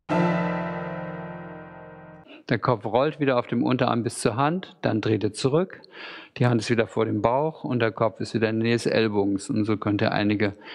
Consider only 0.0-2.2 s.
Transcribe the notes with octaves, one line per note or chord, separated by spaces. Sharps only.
F1 D#3 F3 E5 A5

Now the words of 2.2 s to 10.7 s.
Der Kopf rollt wieder auf dem Unterarm bis zur Hand, dann dreht er zurück. Die Hand ist wieder vor dem Bauch und der Kopf ist wieder in der Nähe des Ellbogens. Und so könnt ihr einige